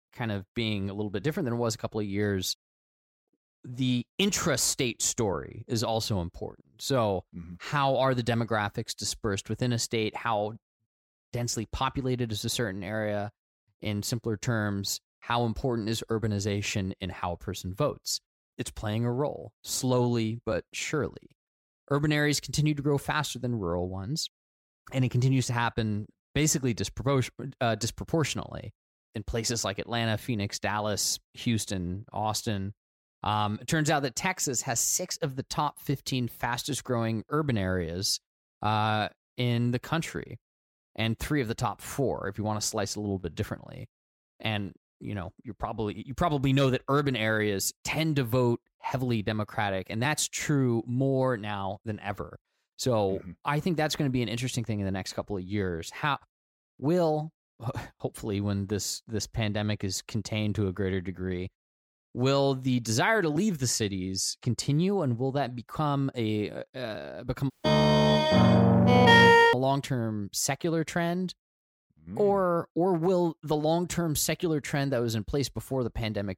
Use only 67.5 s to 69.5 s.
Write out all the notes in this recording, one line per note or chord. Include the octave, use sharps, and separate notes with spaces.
D2 D#4
F#2 A#2
B3
A#4